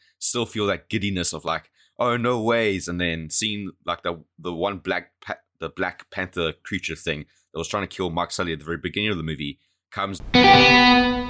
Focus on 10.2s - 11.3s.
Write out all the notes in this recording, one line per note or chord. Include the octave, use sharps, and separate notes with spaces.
B3
G4
B3